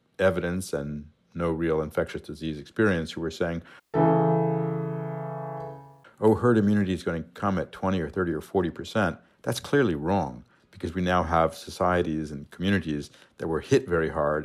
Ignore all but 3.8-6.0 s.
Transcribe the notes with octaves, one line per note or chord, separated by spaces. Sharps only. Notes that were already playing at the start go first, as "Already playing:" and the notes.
C#3 E3 A4